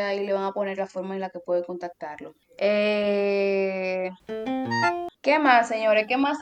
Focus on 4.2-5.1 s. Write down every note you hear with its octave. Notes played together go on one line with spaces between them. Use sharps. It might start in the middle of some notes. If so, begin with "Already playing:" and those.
A3
C4
A#2
A#5
F4 F5 A5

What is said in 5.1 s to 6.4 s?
¿Qué más, señores? ¿Qué más